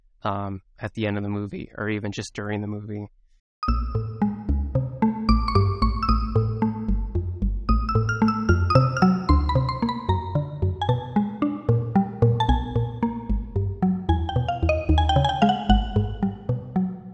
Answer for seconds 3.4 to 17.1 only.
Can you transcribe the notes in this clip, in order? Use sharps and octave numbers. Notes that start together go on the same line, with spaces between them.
D#6
A#1 E6
A2
G#3
C#2
C3
A3
A1 D6
C#6
G2 D6
A1 C#6
E6
A1 D#6
A2
A3
G1
F2
G1
A1 D#6
E6
A2
F6
A3
E6
F2 F6
D#6
C3 E6
F6
F#3 E6
D2 C6
B5
C3
C6
A#3
B5
F#2 A#5
D3
F#2
G#5
B2 A5
G#3
D4
A#2
G3
A#2
A5
B1 G#5
A#2
A#3
G#1
G2
F#3
E2 G#5
G5
B2
F5
E2
D#5
D#2
G#5
G5
C#3
G#5
G5
G#3 F5
F#5
G#1 F#5
G#2
G3
B2
F#3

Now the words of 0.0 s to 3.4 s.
um, at the end of the movie or even just during the movie.